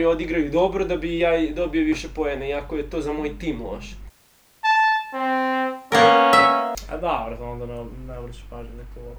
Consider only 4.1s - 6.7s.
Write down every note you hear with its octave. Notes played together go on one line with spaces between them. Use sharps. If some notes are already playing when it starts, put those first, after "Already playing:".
A5
C4
A#3 B3 C#4 A#4
E5